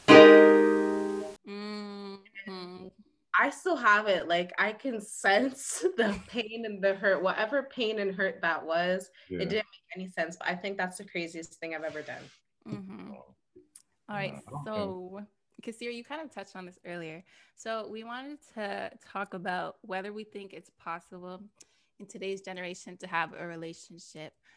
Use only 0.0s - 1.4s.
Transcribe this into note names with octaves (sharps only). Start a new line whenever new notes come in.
G#3 D#4 G4 A#4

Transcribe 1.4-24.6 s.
Mm-hmm. I still have it. Like I can sense the pain and the hurt, whatever pain and hurt that was. Yeah. It didn't make any sense, but I think that's the craziest thing I've ever done. Mm-hmm. All right. So Kasiri, you kind of touched on this earlier. So we wanted to talk about whether we think it's possible in today's generation to have a relationship